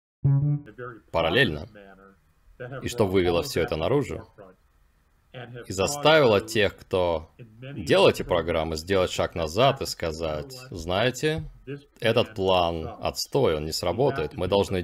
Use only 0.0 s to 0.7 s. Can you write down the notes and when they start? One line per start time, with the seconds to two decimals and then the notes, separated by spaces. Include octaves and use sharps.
0.25 C#3
0.42 D3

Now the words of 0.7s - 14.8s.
параллельно, и что вывело все это наружу и заставила тех, кто делал эти программы, сделать шаг назад и сказать, знаете, этот план отстой, он не сработает, мы должны